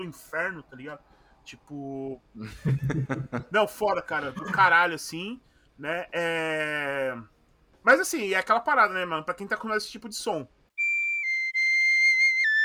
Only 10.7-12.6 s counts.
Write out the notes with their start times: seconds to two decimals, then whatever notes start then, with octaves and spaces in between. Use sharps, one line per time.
10.78 D7
11.23 C7
11.54 C7
12.44 A6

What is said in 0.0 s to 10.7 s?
inferno, tá ligado? Tipo. Não, fora, cara. Do caralho, assim, né? É. Mas assim, é aquela parada, né, mano? Pra quem tá com esse tipo de som,